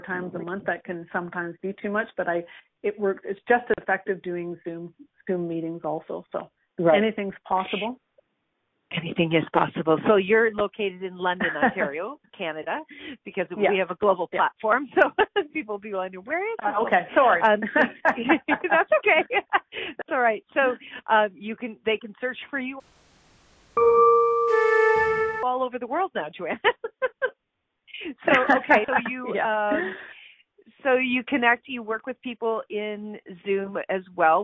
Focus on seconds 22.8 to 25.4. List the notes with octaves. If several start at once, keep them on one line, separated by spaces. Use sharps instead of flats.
A#4 D6
A4